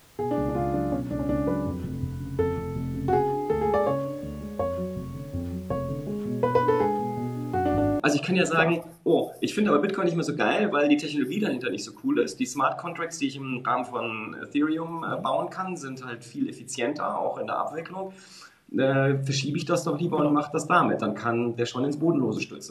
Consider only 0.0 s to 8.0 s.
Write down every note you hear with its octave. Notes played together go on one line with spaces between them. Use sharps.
B2 G#4
D4
C#2
D4
C#2 F4
F#3 D4
B2 C#4
C#2 D4
C#4
C#2 D4
F#3 B4
F2
F1
F1
C#3
F2 A4
F1
F1
C#3
F#4
C#3 G#4
D4
D2 A4
G#4
G#3
D5
C#3 C#5
D4
D2
G#3
F2 C#5
F#3
F1
D3
F2
F#3
F1 C#5
D3
G#3
B2
B2 B4
B4
D4
A4
G#3 G#4
B2
B2
D4
F#2 F#4
D4
G#1
D4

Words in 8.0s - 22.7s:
Also ich kann ja sagen, oh, ich finde aber Bitcoin nicht mehr so geil, weil die Technologie dahinter nicht so cool ist. Die Smart Contracts, die ich im Rahmen von Ethereum äh, bauen kann, sind halt viel effizienter, auch in der Abwicklung äh, verschiebe ich das doch lieber und mache das damit. Dann kann der schon ins Bodenlose stürzen.